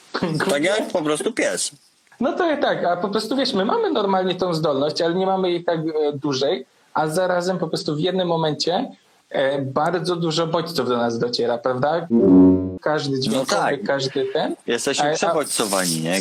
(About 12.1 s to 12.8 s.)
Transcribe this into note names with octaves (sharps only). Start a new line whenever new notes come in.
A#2
G2
F#2